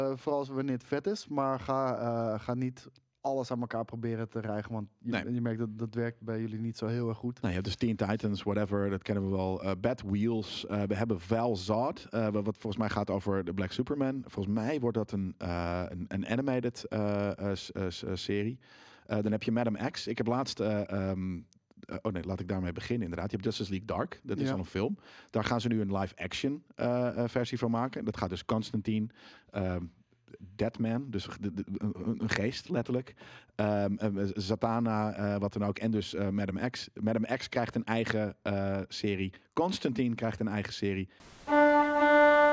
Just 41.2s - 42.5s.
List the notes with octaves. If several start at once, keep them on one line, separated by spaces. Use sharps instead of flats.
D4
D4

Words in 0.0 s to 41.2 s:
vooral als wanneer het vet is. Maar ga, ga niet alles aan elkaar proberen te rijgen. Want je, Nee. je merkt dat dat werkt bij jullie niet zo heel erg goed. Nou, je hebt dus Teen Titans, whatever, dat kennen we wel. Eh Bad Wheels. Eh, we hebben Val Zod, eh, wat volgens mij gaat over de Black Superman. Volgens mij wordt dat een, een, een animated serie. Dan heb je Madam X. Ik heb laatst... eh, ehm, eh, oh nee, laat ik daarmee beginnen inderdaad. Je hebt Justice League Dark. Dat is Ja. al een film. Daar gaan ze nu een live-action versie van maken. Dat gaat dus Constantine... ehm, Deadman, dus een geest letterlijk. Ehm, eh, Zatanna, eh, wat dan ook. En dus eh, Madam X. Madam X krijgt een eigen eh, serie. Constantine krijgt een eigen serie.